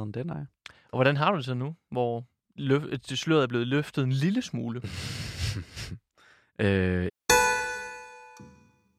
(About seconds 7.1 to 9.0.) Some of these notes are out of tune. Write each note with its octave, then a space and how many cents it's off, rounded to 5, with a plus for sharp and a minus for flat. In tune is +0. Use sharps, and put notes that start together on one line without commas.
B4 +0 A5 -20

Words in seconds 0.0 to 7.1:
end det, nej. Og hvordan har du det så nu, hvor løf- det sløret er blevet løftet en lille smule? øh,